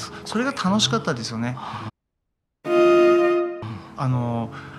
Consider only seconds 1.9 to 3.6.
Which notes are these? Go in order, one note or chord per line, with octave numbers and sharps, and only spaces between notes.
F4 D#5